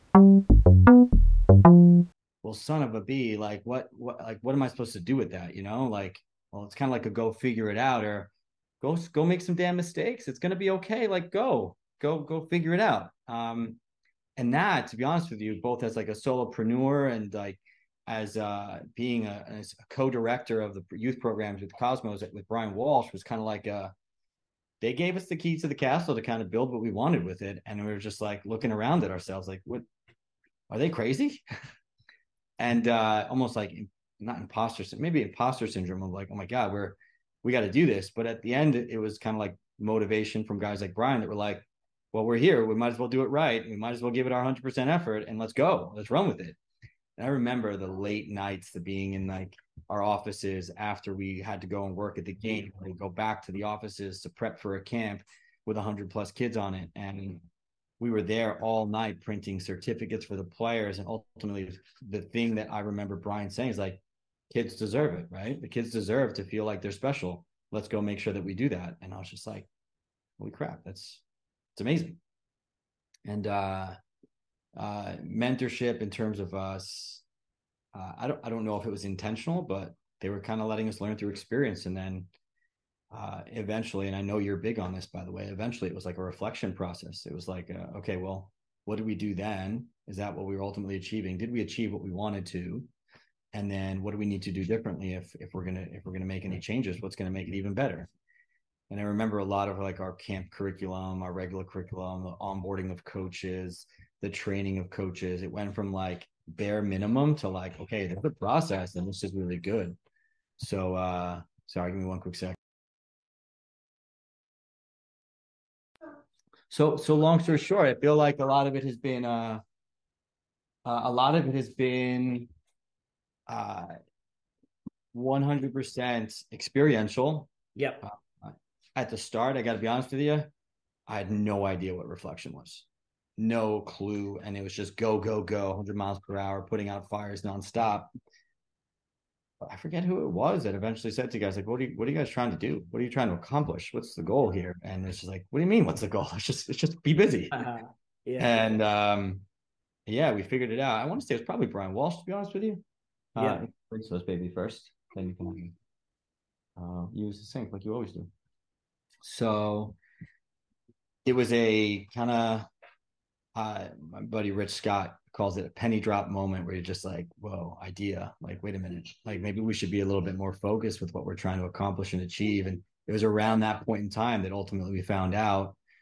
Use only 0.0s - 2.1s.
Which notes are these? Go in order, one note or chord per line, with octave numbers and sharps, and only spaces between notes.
G3
G#1
F#2
B3
D#1
G2
F3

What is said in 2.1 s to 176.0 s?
well, son of a bee, like what what like what am I supposed to do with that? You know, like, well, it's kind of like a go figure it out or go go make some damn mistakes. It's gonna be okay. Like go, go, go figure it out. Um, and that, to be honest with you, both as like a solopreneur and like as uh, being a, as a, co-director of the youth programs with Cosmos with Brian Walsh was kind of like a uh, they gave us the keys to the castle to kind of build what we wanted with it. And we were just like looking around at ourselves like what are they crazy? And uh, almost like not imposter maybe imposter syndrome of like oh my god we're we got to do this. But at the end it, was kind of like motivation from guys like Brian that were like well we're here. We might as well do it right. We might as well give it our 100% effort and let's go. Let's run with it and I remember the late nights, the being in like our offices after we had to go and work at the game, we go back to the offices to prep for a camp with a hundred plus kids on it. And we were there all night printing certificates for the players. And ultimately the thing that I remember Brian saying is like, kids deserve it, right? The kids deserve to feel like they're special. Let's go make sure that we do that. And I was just like, holy crap, that's it's amazing. And uh uh, mentorship in terms of us. Uh, I don't I don't know if it was intentional, but they were kind of letting us learn through experience, and then uh, eventually, and I know you're big on this, by the way. Eventually, it was like a reflection process. It was like, uh, okay, well, what did we do then? Is that what we were ultimately achieving? Did we achieve what we wanted to? And then, what do we need to do differently if if we're gonna if we're gonna make any changes? What's gonna make it even better? And I remember a lot of like our camp curriculum, our regular curriculum, the onboarding of coaches, the training of coaches. It went from like bare minimum to like, okay, there's a process and this is really good. So uh sorry, give me one quick sec. So so long story short, I feel like a lot of it has been uh, uh a lot of it has been uh 100% experiential. Yep. Uh, at the start, I got to be honest with you, I had no idea what reflection was. No clue. And it was just go, go, go, 100 miles per hour, putting out fires nonstop. I forget who it was that eventually said to guys, like, what are you, what are you guys trying to do? What are you trying to accomplish? What's the goal here? And it's just like, what do you mean? What's the goal? It's just, it's just be busy. Uh-huh. Yeah. And, um, yeah, we figured it out. I want to say it was probably Brian Walsh, to be honest with you. Yeah. Uh, those baby first. Then you can uh, use the sink like you always do. So it was a kind of uh, my buddy Rich Scott calls it a penny drop moment where you're just like, whoa, idea. Like, wait a minute. Like maybe we should be a little bit more focused with what we're trying to accomplish and achieve. And it was around that point in time that ultimately we found out